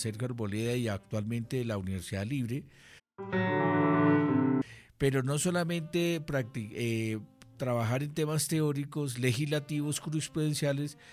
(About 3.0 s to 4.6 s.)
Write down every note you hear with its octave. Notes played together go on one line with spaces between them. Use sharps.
G3
F#3
D3
E3
D3
E3
D3
D3
C3